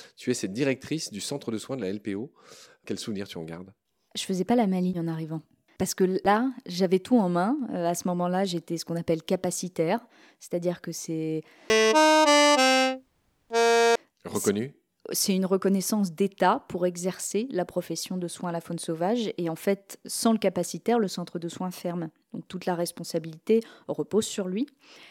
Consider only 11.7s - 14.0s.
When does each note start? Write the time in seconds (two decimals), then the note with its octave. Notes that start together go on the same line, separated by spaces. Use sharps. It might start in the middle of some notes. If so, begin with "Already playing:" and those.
Already playing: A3
11.93 D#4
12.26 D4
12.57 C4
13.53 A#3